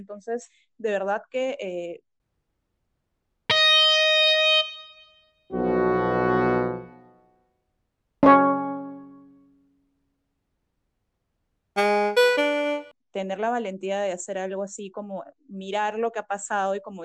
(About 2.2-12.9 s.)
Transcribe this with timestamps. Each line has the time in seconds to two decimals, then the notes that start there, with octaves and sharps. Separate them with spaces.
3.51 D#5
5.52 B1 B2 F3 F#4
8.23 C#4 C#5
11.77 G#3
12.17 B4
12.37 D4